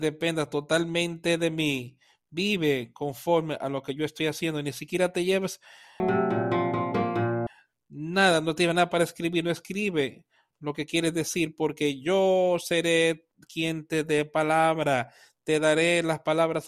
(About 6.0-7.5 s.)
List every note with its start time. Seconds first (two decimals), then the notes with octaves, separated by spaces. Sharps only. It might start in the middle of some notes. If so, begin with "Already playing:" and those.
Already playing: F#3 A3
6.08 C3
6.30 A#2
6.52 F3
6.74 F3
6.94 F3 A#3
7.16 A#2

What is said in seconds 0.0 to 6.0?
dependas totalmente de mí. Vive conforme a lo que yo estoy haciendo. Ni siquiera te lleves